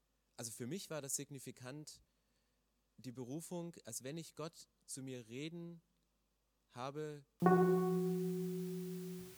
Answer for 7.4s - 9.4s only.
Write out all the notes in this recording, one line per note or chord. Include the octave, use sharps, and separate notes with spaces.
F3 F#4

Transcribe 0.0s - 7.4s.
also für mich war das signifikant, die Berufung, als wenn ich Gott zu mir reden habe,